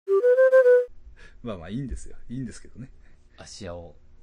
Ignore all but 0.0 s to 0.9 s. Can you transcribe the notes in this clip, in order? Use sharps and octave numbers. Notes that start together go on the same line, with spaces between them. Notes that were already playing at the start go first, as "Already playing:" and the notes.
G4
B4
C5
C5
B4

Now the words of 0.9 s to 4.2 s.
まあまあいいんですよ。いいんですけどね。芦屋を。